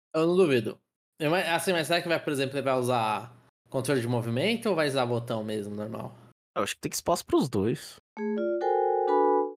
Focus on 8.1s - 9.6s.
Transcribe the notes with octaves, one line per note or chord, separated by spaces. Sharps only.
A3 G#4
F4 D5
F#4 A4 A#4 C5 G5 G#5
D4 F#4 A4 B4 G#5 B5